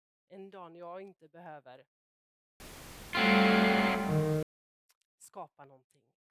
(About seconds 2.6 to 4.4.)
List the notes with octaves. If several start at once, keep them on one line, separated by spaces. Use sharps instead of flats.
F#3 G3 A3 C4 F4
D#3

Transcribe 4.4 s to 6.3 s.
skapa någonting